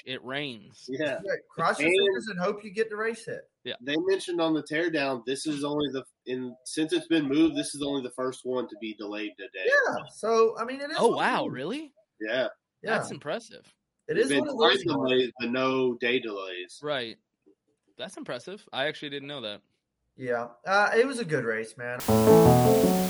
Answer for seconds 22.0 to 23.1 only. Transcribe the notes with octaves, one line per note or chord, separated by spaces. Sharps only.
A2
E3 A3
B2
A3 C4
F#3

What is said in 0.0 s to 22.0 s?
It rains. Yeah. yeah cross your And- fingers and hope you get to race it. Yeah. They mentioned on the teardown, this is only the in since it's been moved, this is only the first one to be delayed today. Yeah. So I mean, it is. Oh what wow, is. really? Yeah. Yeah. That's impressive. It is Been what it is. time delays, but no day delays. Right. That's impressive. I actually didn't know that. Yeah, uh, it was a good race, man.